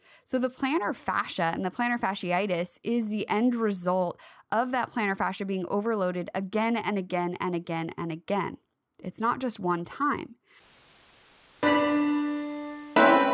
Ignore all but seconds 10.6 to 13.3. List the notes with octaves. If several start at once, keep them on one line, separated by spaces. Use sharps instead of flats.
D4 B4 B5
C4 C#4 E4 B4